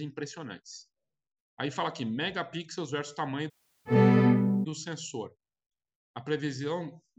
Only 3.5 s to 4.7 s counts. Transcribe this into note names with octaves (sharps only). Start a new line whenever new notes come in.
B2 G3 B3 A4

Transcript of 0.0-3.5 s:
impressionantes. Aí fala aqui megapixels versus tamanho